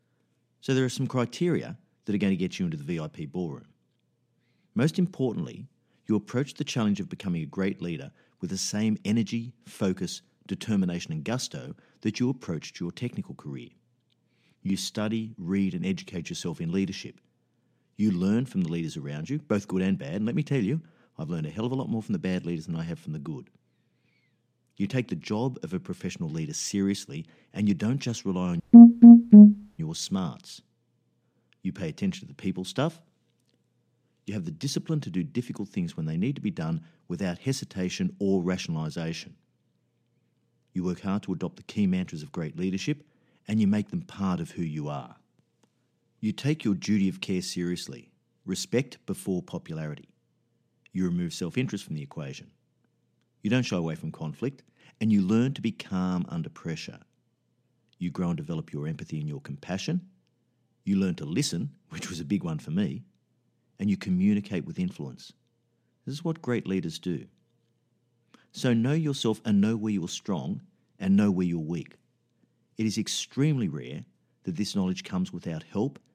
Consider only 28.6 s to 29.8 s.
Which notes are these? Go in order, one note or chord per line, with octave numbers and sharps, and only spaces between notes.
A#3
A#3
G#3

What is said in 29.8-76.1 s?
your smarts. You pay attention to the people stuff. You have the discipline to do difficult things when they need to be done without hesitation or rationalisation. You work hard to adopt the key mantras of great leadership and you make them part of who you are. You take your duty of care seriously, respect before popularity. You remove self interest from the equation. You don't shy away from conflict, and you learn to be calm under pressure. You grow and develop your empathy and your compassion. You learn to listen, which was a big one for me, and you communicate with influence. This is what great leaders do. So know yourself and know where you're strong and know where you're weak. It is extremely rare that this knowledge comes without help